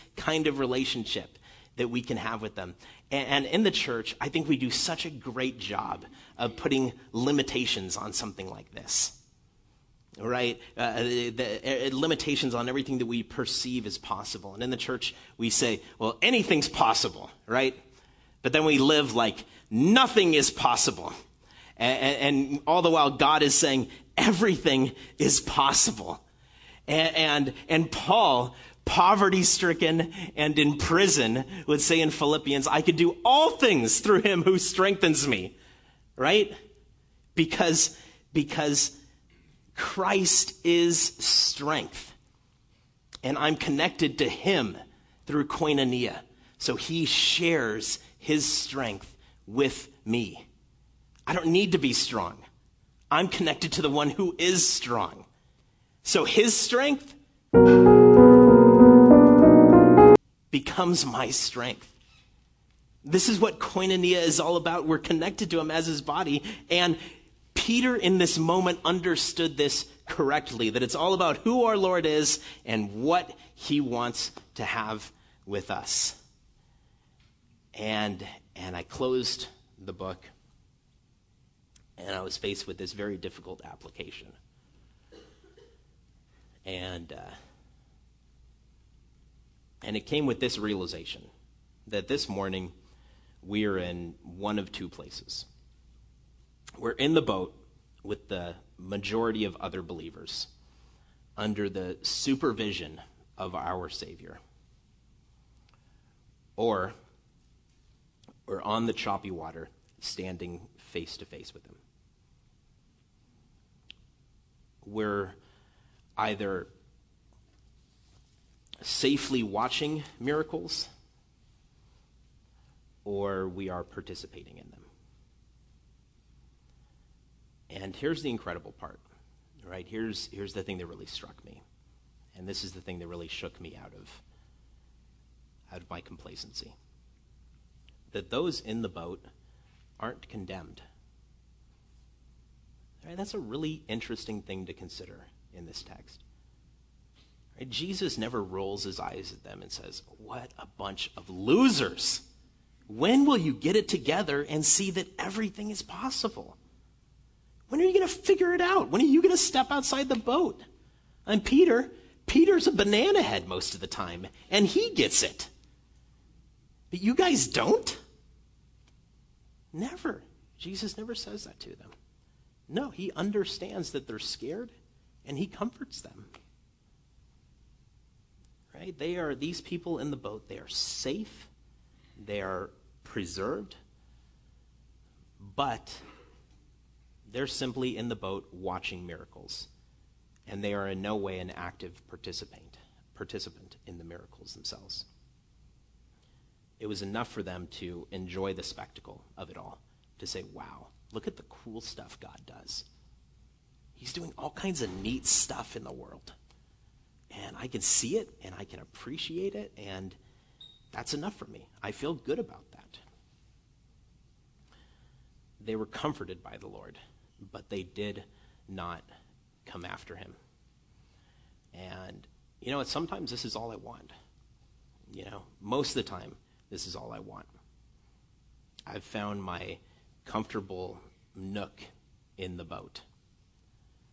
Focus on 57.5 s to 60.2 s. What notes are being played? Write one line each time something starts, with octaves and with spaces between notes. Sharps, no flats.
B2 F#3 A#4
G#4
B3
B2 F#3 A#3
B3
D4
B2 F#3 D#4
F4
G#4